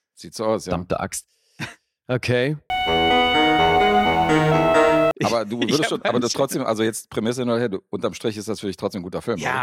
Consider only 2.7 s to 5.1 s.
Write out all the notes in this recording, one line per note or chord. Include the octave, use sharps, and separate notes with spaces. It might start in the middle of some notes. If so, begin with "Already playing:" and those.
Already playing: F#5
E2
B3
D#3
E2
G#3
E2
D#3
E2 E5
D#3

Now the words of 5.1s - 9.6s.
Aber du würdest schon, aber das trotzdem, also jetzt Prämisse hin oder her, du, unterm Strich ist das für dich trotzdem ein guter Film, Ja, oder?